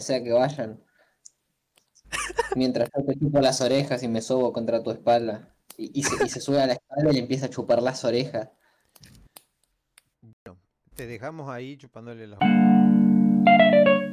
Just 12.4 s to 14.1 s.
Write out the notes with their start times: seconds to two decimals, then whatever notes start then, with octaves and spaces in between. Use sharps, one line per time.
12.41 D3 G3 A#3 F#5
13.47 F5
13.60 E5
13.73 D5
13.86 C#5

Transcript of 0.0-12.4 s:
sea que vayan. Mientras yo te chupo las orejas y me sobo contra tu espalda. Y, y se, y se sube a la espalda y le empieza a chupar las orejas. Te dejamos ahí chupándole las